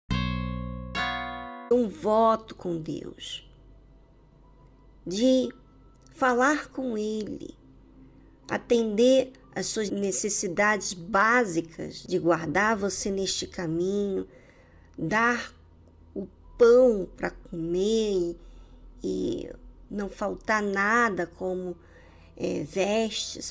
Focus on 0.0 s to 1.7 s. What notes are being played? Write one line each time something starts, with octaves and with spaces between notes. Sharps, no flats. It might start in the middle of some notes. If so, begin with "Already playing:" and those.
B1 C5 C#5
B3 F4 C#5